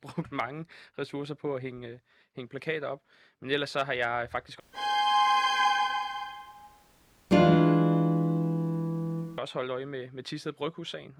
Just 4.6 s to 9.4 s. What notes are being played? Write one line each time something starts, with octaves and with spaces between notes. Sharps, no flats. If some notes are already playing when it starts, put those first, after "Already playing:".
G#5 C6 G6
E3 G#3 D4 F4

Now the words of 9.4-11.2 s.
også holdt øje med, med Tisted Bryghus-sagen,